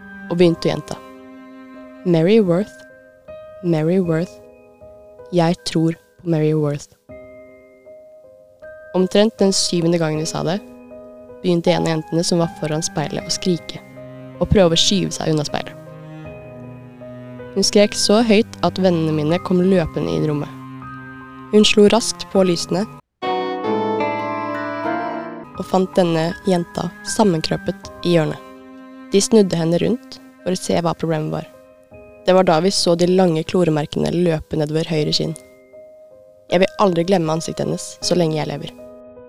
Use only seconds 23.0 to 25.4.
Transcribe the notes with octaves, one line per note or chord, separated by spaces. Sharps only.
F#3 C#4 D#4 F#4 B4 A#5
A2 G#3 A4
D4 E4
C6
F#6 A6 A#6
E3 A#3 F4 A#5 F6 G6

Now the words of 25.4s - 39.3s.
og fant denne jenta sammenkrøpet i hjørnet. De snudde henne rundt for å se hva problemet var. Det var da vi så de lange kloremerkene løpe nedover høyre kinn. Jeg vil aldri glemme ansiktet hennes så lenge jeg lever.